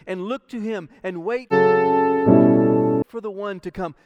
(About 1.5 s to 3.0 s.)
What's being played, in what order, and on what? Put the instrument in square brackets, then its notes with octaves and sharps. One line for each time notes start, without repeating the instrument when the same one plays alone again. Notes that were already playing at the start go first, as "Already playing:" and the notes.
Already playing: [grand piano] C#3 F#3 C#4 [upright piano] A4
[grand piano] B2 G3 C#4 E4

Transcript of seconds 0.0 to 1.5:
and look to him and wait